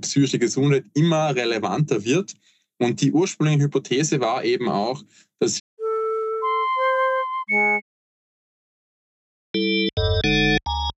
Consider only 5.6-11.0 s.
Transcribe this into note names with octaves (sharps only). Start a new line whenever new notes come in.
A4
C6
C5
G#3 C#7
G3 E4 A4
F#1 E2 G2 A4 D#5
F#1 D3 G#3 D#4 A4 F#5
D2 G#5 A#5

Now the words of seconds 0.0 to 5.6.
psychische Gesundheit immer relevanter wird. Und die ursprüngliche Hypothese war eben auch, dass